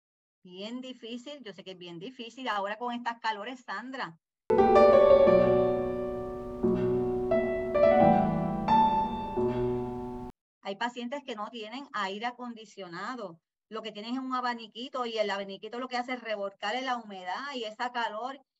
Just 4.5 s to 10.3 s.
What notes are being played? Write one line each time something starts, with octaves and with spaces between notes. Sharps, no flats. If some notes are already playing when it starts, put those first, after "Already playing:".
Already playing: B2 F#3 A4 B4
G4
D5
C#5
C#5
B2 F#3 D5
B2 F#3
E5
D5
E5
F#5
A2 E3 G3 G5
A5
B2